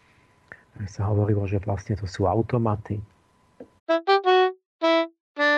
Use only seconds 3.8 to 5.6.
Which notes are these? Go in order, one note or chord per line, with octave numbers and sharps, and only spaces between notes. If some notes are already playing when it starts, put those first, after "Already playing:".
E4
G4
F#4
E4
D4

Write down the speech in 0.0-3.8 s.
Sa hovorilo, že vlastne to sú automaty.